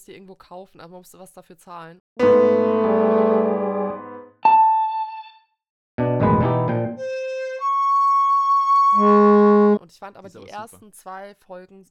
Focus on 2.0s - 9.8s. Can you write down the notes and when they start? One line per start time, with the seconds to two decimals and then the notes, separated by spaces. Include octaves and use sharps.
2.19 G#2 A3 B3
2.84 G3 G#4 D5
4.45 A5
5.98 B2 D4
6.20 A1 F#2 B2 D#3 G#3 B4
6.41 B2 E3 D#4 E4 G4
6.68 A#2 F3 G5
6.97 C5
7.59 C#6
8.95 G#3